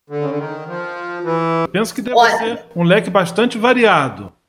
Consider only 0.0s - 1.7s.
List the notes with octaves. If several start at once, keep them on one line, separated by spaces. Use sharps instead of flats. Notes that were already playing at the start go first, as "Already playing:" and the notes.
D3
C#3
D3
D#3
F3
E3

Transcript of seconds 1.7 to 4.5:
Penso que deve Olha, ser um leque bastante variado.